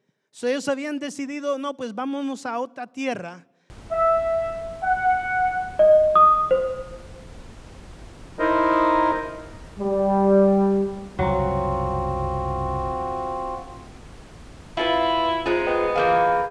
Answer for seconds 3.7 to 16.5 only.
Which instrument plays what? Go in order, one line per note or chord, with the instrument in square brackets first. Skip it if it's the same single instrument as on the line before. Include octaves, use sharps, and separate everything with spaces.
[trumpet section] E5
F#5
[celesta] D#5
D#6
C5
[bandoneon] D#4 E4 A#4 C5 D#5
[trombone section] G3
[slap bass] C2 F#2 C#3 [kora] F#3 [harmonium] C4 F4 F#4
[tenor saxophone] E4 [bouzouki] F4 A4 B4
[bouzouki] G#3 D#4 G#4 [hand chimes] F4 C5 F#6
[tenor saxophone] B3 [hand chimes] D#5 G5
[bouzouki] E3 A#3 G#4 [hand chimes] F5 F6 G6